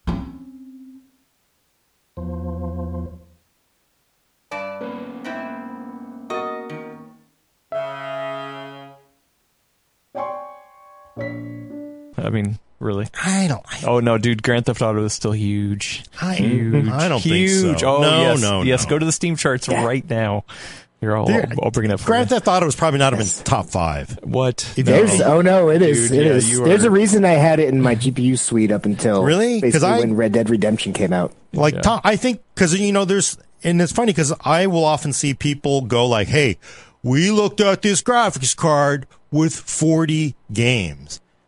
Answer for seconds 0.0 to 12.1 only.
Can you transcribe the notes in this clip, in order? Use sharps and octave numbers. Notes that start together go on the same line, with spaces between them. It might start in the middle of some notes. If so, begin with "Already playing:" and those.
C4 C#4
E2 F3
G2 D5 A5
A#3 B3 C#4 B4
G#2 C4 E4
F#4 A#4 D#5 C#6 D#6 A6
D#3
C#3 E5
C#5 D5 G5 G#5 C6 C#6
A#1 C#5 B6
D4